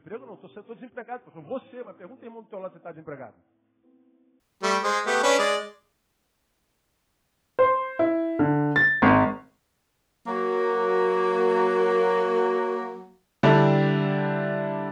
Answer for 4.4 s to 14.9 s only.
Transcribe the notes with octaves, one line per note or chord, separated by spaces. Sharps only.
G3 A3
G#3 C5
A3 B3 G4
C#4 D4 B4
G#3 D5
C5
E4
D3
A6
G#1
F#3 A#3
D3 G3 D4 E4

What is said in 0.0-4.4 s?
emprego não, estou desempregado. Pastor. Você, mas pergunta irmão do teu lado se está desempregado.